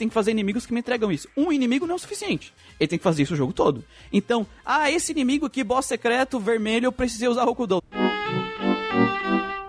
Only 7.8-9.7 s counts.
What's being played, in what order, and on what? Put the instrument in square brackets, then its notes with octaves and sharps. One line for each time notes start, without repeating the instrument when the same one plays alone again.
[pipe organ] G3 B3 D#4 F#4 [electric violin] G#4
[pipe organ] C3 D#3 F#3 [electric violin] A4
[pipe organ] G3 B3 D4 F4 [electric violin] A4
[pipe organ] A#2 G3 A#3 C#4 F#4 [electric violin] G4
[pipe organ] G3 B3 E4 [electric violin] G4